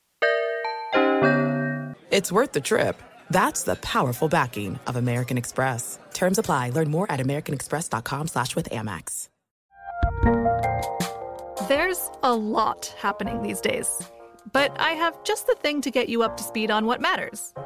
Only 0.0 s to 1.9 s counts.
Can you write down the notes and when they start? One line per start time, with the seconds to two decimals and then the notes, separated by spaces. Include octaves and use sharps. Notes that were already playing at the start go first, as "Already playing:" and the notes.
0.22 A#4 D5 E5 G6 A#6
0.65 A5
0.93 C#4 D#4 G4 C5 D#5 G5
1.22 D3 B3 C#5 G6 A#6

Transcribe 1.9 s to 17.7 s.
it's worth the trip. That's the powerful backing of American Express. Terms apply. Learn more at americanexpress.com slash with Amex. There's a lot happening these days. But I have just the thing to get you up to speed on what matters